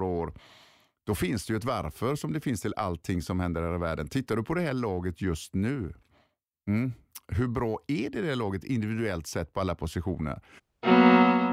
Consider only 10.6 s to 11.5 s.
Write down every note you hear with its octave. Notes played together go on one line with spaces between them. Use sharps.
F#3 A#3 B3